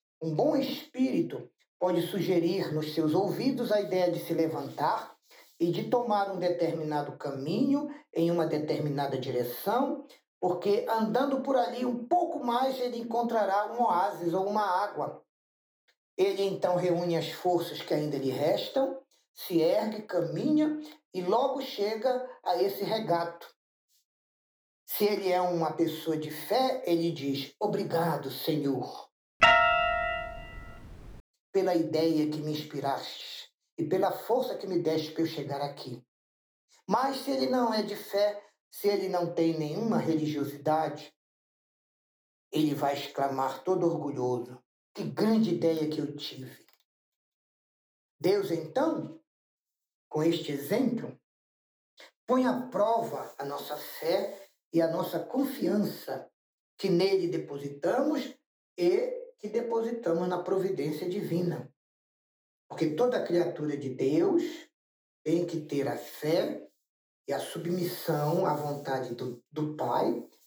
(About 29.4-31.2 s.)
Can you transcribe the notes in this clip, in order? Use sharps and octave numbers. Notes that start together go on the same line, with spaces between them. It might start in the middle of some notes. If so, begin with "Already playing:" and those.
E5 F5 A#5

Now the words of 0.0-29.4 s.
um bom espírito pode sugerir nos seus ouvidos a ideia de se levantar e de tomar um determinado caminho em uma determinada direção, porque andando por ali um pouco mais ele encontrará um oásis ou uma água. Ele então reúne as forças que ainda lhe restam, se ergue, caminha e logo chega a esse regato. Se ele é uma pessoa de fé, ele diz: Obrigado, Senhor,